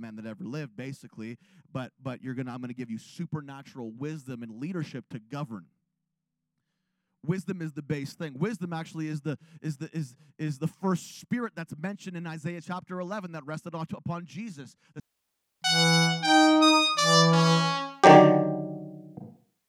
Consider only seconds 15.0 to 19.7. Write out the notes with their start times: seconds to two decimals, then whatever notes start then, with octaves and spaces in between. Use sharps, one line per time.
15.65 E3 F#5
16.23 D#4 G5
16.62 D#6
16.98 E3 D5
17.33 C#4
18.04 D3 D#3 F#3 G4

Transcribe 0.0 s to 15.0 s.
man that ever lived, basically. But but you're gonna I'm gonna give you supernatural wisdom and leadership to govern. Wisdom is the base thing. Wisdom actually is the is the is is the first spirit that's mentioned in Isaiah chapter 11 that rested upon Jesus, the